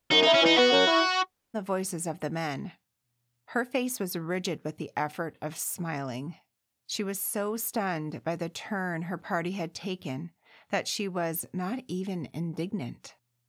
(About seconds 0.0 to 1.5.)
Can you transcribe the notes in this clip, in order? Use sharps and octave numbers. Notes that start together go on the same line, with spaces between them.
F#2 D#4
D#4
E4
C#4
E3 D#4
B3 F#4
F#2
E4